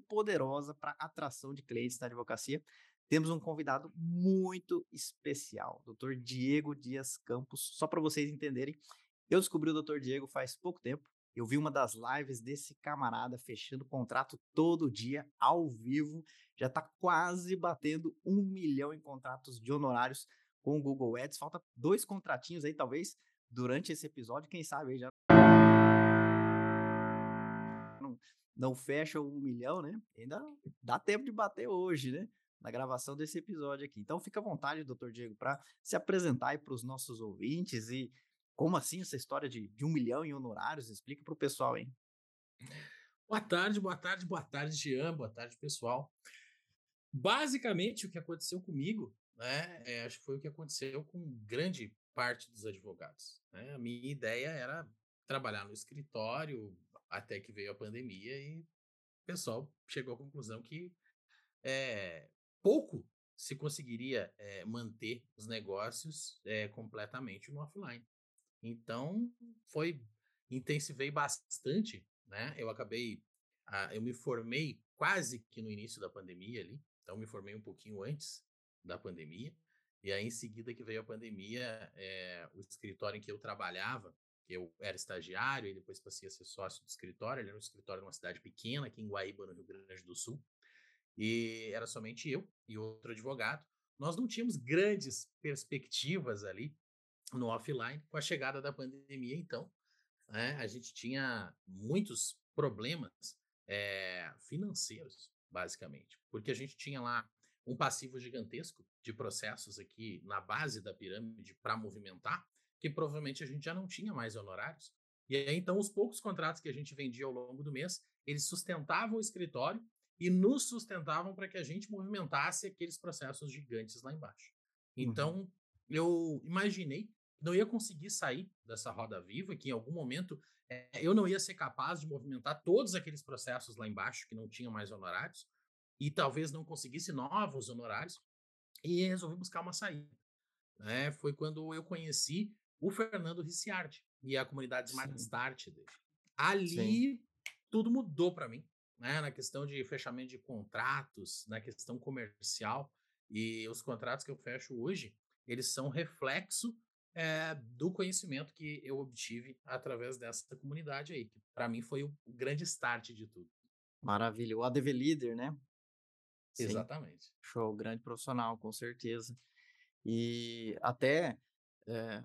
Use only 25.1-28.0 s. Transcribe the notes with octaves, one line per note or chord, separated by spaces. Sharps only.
A1 A2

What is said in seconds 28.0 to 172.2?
não, não fecha um milhão, né? Ainda dá tempo de bater hoje, né? Na gravação desse episódio aqui. Então, fica à vontade, doutor Diego, para se apresentar para os nossos ouvintes e como assim essa história de, de um milhão em honorários? Explica para o pessoal, hein? Boa tarde, boa tarde, boa tarde, Jean, boa tarde, pessoal. Basicamente, o que aconteceu comigo, né, é, acho que foi o que aconteceu com grande parte dos advogados. Né? A minha ideia era trabalhar no escritório até que veio a pandemia e o pessoal chegou à conclusão que é, pouco se conseguiria é, manter os negócios é, completamente no offline. Então, foi intensivei bastante né? Eu acabei, ah, eu me formei quase que no início da pandemia ali, então me formei um pouquinho antes da pandemia, e aí em seguida que veio a pandemia, é, o escritório em que eu trabalhava, que eu era estagiário e depois passei a ser sócio do escritório, ele era um escritório numa cidade pequena, aqui em Guaíba, no Rio Grande do Sul, e era somente eu e outro advogado. Nós não tínhamos grandes perspectivas ali no offline. Com a chegada da pandemia, então, né, a gente tinha muitos problemas é, financeiros, basicamente, porque a gente tinha lá um passivo gigantesco de processos aqui na base da pirâmide para movimentar, que provavelmente a gente já não tinha mais honorários. E aí, então, os poucos contratos que a gente vendia ao longo do mês, eles sustentavam o escritório e nos sustentavam para que a gente movimentasse aqueles processos gigantes lá embaixo. Uhum. Então, uhum. eu imaginei não ia conseguir sair dessa roda viva, que em algum momento é, eu não ia ser capaz de movimentar todos aqueles processos lá embaixo que não tinham mais honorários, e talvez não conseguisse novos honorários, e resolvi buscar uma saída. Né? Foi quando eu conheci o Fernando Ricciardi e a comunidade Smart Sim. Start dele. Ali Sim. tudo mudou para mim, né? na questão de fechamento de contratos, na questão comercial, e os contratos que eu fecho hoje, eles são reflexo é, do conhecimento que eu obtive através dessa comunidade aí, que para mim foi o, grande start de tudo. Maravilha. O ADV Leader, né? Sim. Exatamente. Show, grande profissional, com certeza. E até, é,